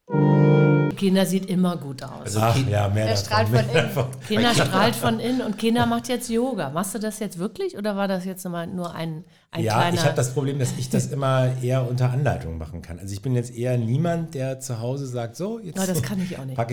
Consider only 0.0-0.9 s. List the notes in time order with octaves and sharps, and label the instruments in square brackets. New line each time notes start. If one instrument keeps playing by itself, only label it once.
[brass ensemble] D3 D#3 F3 G3 A#4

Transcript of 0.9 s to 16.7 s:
Kinder sieht immer gut aus. Also Ach ja, mehr Er strahlt von innen. Kinder strahlt von innen und Kinder macht jetzt Yoga. Machst du das jetzt wirklich oder war das jetzt nur ein, ein Ja, kleiner... ich habe das Problem, dass ich das immer eher unter Anleitung machen kann. Also ich bin jetzt eher niemand, der zu Hause sagt, so, jetzt kann ich packe